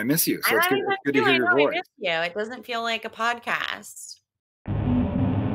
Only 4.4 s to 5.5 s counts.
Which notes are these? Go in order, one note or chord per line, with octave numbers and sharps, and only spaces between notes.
G1 D2 G#2
G1 E2 B3
F#3 G#3
A1 G2 C3 C4
A2 G#3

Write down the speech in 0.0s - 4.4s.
I miss you, so I it's good, it's good to hear your voice. miss you. It doesn't feel like a podcast.